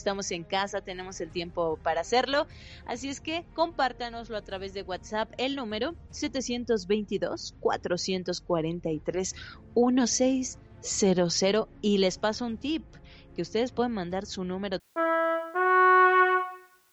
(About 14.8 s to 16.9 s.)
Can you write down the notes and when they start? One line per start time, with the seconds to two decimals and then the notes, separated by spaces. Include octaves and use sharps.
14.97 E4
15.56 F#4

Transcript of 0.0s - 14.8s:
estamos en casa, tenemos el tiempo para hacerlo. Así es que compártanoslo a través de WhatsApp. El número 722 443 1600 y les paso un tip que ustedes pueden mandar su número